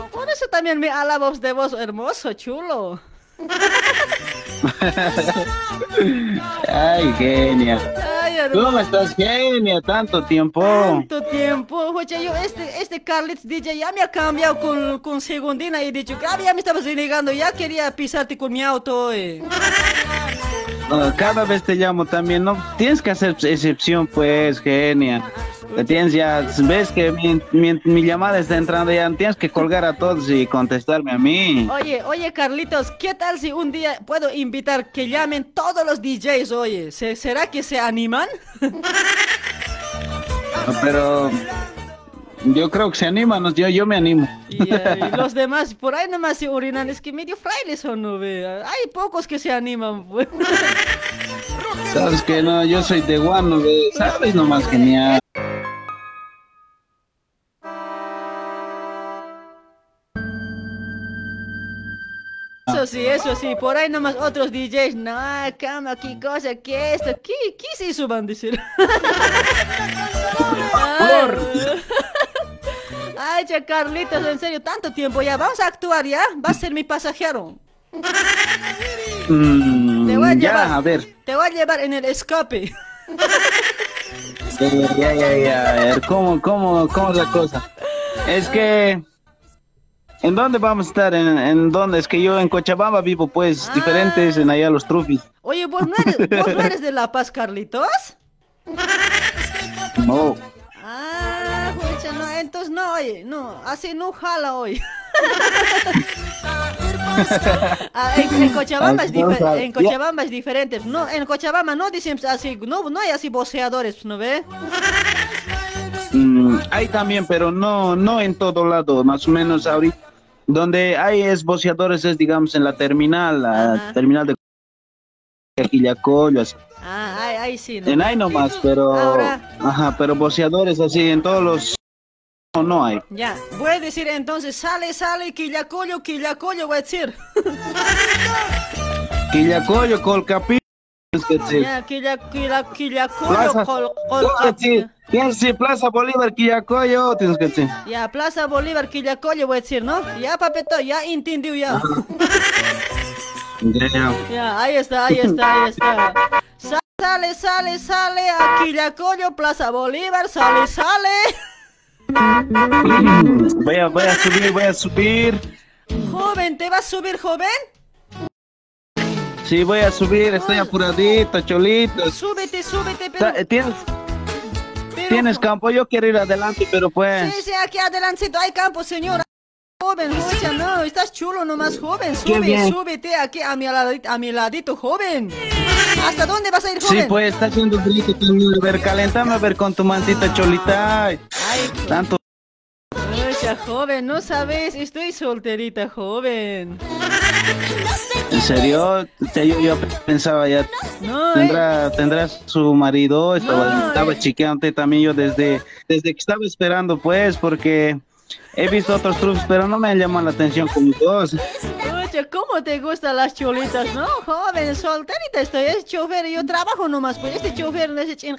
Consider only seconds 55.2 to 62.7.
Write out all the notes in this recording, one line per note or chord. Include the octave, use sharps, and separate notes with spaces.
G#1 G#2 C5 C#5 C#7
C6 G#6
D#6
G3 D#4 E4 G4
A#1 G2 A3 G6